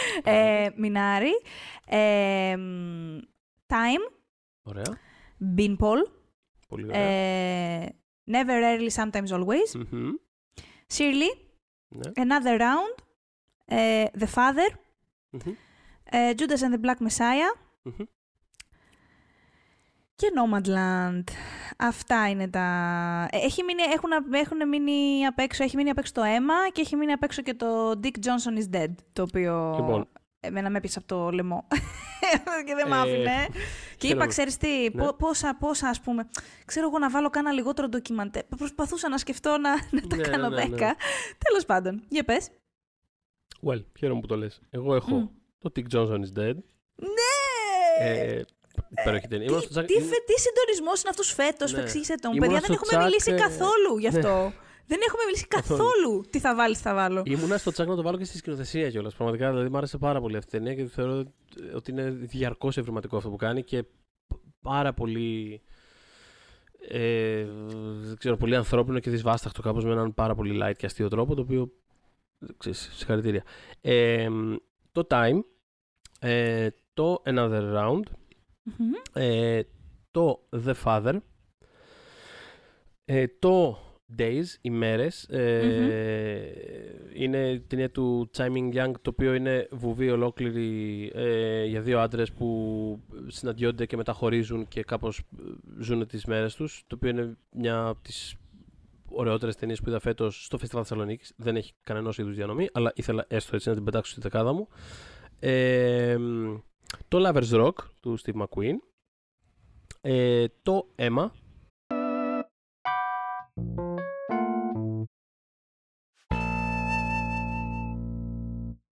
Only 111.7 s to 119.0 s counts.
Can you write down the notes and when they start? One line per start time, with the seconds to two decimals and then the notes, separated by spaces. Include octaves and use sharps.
111.91 B3 D4 E5
112.85 F#5 B5 D6 G6
113.57 A#1
113.78 F3
113.98 C#5
114.29 A3 A#3 F4 F#5
114.75 A2
116.31 A#1 A5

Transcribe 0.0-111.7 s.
ε, Μινάρι, ε, μ, Time, Ωραία, Beanpole, πολύ ωραία. ε, Never Early, Sometimes Always, Μμμ. Shirley, Ναι. Another Round, ε, The Father, Μμμ. ε, Judas and the Black Messiah Μμμ. Και Nomadland. Αυτά είναι τα... Ε, Έχει μείνει, έχουν, έχουν μείνει απ' έξω, έχει μείνει απ' έξω το αίμα και έχει μείνει απ' έξω και το Dick Johnson is Dead, το οποίο Λοιπόν. εμένα με έπεισε από το λαιμό και δεν μ' Ε, άφηνε. και είπα, ξέρω. ξέρεις τι, Ναι. πο- πόσα, πόσα ας πούμε, ξέρω εγώ να βάλω κάνα λιγότερο ντοκιμαντέ. Προσπαθούσα να σκεφτώ να, να τα Ναι, κάνω ναι, ναι. δέκα. Τέλος πάντων, για πες. Well, χαίρομαι που το λες. Εγώ έχω Μμ. το Dick Johnson is Dead. Ναι! Ε, υπέροχη ταινία. Ήμουν στο Τι, Jack- τι, φε- τι συντονισμός είναι αυτός φέτος, Ναι. που εξήγησε τον. Ήμουνα Παιδιά, δεν στο έχουμε Chuck, μιλήσει ε, καθόλου γι' αυτό. δεν έχουμε μιλήσει Καθόλου. καθόλου. Τι θα βάλεις, τι θα βάλω. Ήμουνα στο τσάκ να το βάλω και στη σκηνοθεσία κιόλας. Πραγματικά δηλαδή μου άρεσε πάρα πολύ αυτή η ταινία και θεωρώ ότι είναι διαρκώς ευρηματικό αυτό που κάνει και πάρα πολύ. Ε, δεν ξέρω, πολύ ανθρώπινο και δυσβάσταχτο κάπως με έναν πάρα πολύ light και αστείο τρόπο το οποίο ξέρεις, συγχαρητήρια ε, το Time ε, το Another Round Μμμ. ε, το The Father, ε, το Days, ημέρες, ε, είναι ταινία του Chiming Young, το οποίο είναι βουβή ολόκληρη ε, για δύο άντρες που συναντιόνται και μεταχωρίζουν και κάπως ε, ζουν τις μέρες τους, το οποίο είναι μια από τις ωραιότερες ταινίες που είδα φέτος στο Φεστιβάλ Θεσσαλονίκης. Δεν έχει κανένας είδους διανομή, αλλά ήθελα έστω έτσι να την πετάξω στη δεκάδα μου. Ε, το Lovers Rock του Steve McQueen. Ε, το Emma